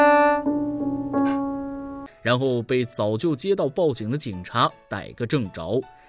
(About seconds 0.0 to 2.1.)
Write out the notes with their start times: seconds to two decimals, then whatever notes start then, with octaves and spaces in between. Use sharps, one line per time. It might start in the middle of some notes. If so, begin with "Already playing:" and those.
Already playing: C#4 D4
0.46 D4
0.80 C#4
1.13 C#4